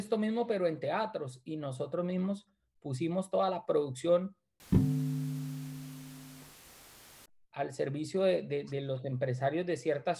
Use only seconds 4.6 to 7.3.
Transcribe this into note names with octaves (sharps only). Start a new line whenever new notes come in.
D3 C4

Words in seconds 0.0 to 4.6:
esto mismo, pero en teatros, y nosotros mismos pusimos toda la producción